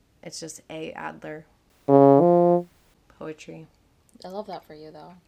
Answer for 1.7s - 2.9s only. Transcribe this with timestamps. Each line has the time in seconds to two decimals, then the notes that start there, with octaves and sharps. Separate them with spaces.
1.88 C#3
2.21 F3